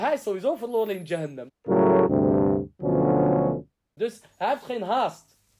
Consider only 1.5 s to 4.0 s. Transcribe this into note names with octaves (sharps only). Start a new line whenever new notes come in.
A2 C#3 F#3 G3 A3 A#4
D2 G2 C3
D2 B2 D3 F3 F#3 C#4